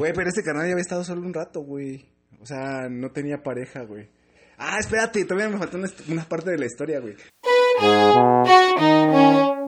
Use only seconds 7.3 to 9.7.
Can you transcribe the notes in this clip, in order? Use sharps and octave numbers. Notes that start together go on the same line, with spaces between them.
B4
G#2 G#4
B2
F#4
D#3 D#4
C#4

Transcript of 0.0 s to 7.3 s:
Güey, pero este canal ya había estado solo un rato, güey. O sea, no tenía pareja, güey. Ah, espérate, todavía me faltó una, una parte de la historia, güey.